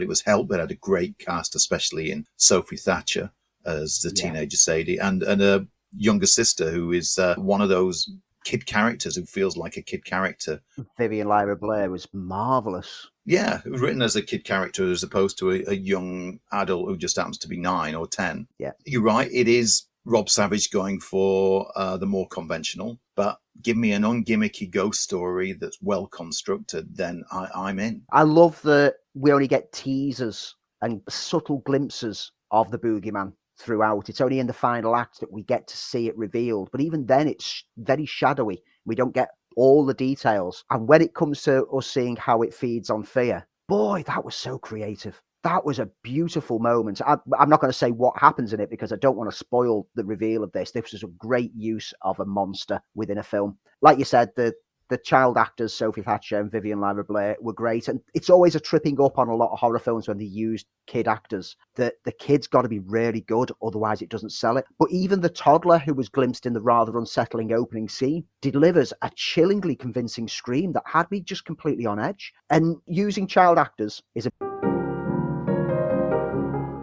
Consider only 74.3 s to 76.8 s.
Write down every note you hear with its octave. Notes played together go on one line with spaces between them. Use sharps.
G4
C#2 C#3 F3 G4 A#4
D#2 C#3 F3
D#2 C#3 F3 A#4 C#5
C5 D#5
C#2 C#3 F3 C5 D#5
G4 A#4
C#2 C#3 F3 G4
G#4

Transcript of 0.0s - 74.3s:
it was helped. It had a great cast, especially in Sophie Thatcher as the yeah. teenager Sadie, and and a younger sister who is uh, one of those kid characters who feels like a kid character. Vivian Lyra Blair was marvelous. Yeah, it was written as a kid character as opposed to a, a, young adult who just happens to be nine or ten. Yeah, you're right. It is Rob Savage going for uh, the more conventional, but give me an ungimmicky ghost story that's well constructed, then I, I'm in. I love that we only get teasers and subtle glimpses of the boogeyman throughout. It's only in the final act that we get to see it revealed, but even then, it's very shadowy. We don't get all the details. And when it comes to us seeing how it feeds on fear, boy, that was so creative that was a beautiful moment. I, am not going to say what happens in it because I don't want to spoil the reveal of this. This was a great use of a monster within a film. Like you said, the the child actors Sophie Thatcher and Vivian Lyra Blair were great, and it's always a tripping up on a lot of horror films when they use kid actors. That the kid's got to be really good, otherwise it doesn't sell it. But even the toddler who was glimpsed in the rather unsettling opening scene delivers a chillingly convincing scream that had me just completely on edge. And using child actors is a